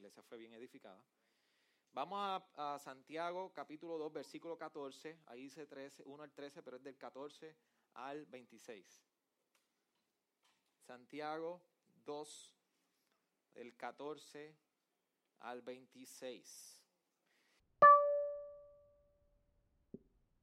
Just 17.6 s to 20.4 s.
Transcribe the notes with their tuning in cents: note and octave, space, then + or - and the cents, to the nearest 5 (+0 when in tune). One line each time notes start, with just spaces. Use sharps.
D5 -25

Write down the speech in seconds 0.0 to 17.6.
iglesia fue bien edificada. Vamos a, Santiago capítulo 2, versículo 14. Ahí dice 13, 1 al 13, pero es del 14 al 26. Santiago 2, del 14 al 26.